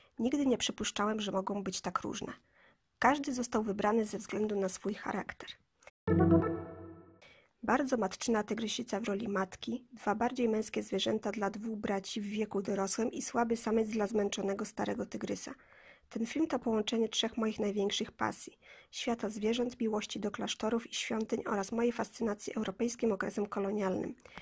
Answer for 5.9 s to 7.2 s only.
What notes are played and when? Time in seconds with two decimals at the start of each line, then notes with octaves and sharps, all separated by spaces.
6.07 F#2 E3 A4
6.19 F#4
6.31 E4
6.42 A4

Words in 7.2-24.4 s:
Bardzo matczyna tygrysica w roli matki, dwa bardziej męskie zwierzęta dla dwóch braci w wieku dorosłym i słaby samiec dla zmęczonego starego tygrysa. Ten film to połączenie trzech moich największych pasji: świata zwierząt, miłości do klasztorów i świątyń oraz mojej fascynacji europejskim okresem kolonialnym.